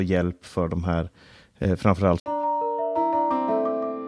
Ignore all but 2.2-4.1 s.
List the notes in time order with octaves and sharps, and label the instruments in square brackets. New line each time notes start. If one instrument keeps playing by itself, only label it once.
[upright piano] D4 [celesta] A#5
[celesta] A#5
A#4
E5
[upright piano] E4 [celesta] A#5
[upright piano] D4 [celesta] A#5
[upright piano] C4 [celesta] D6
[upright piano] A3 [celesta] E5
[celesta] D6
D6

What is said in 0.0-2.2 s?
hjälp för de här eh, framförallt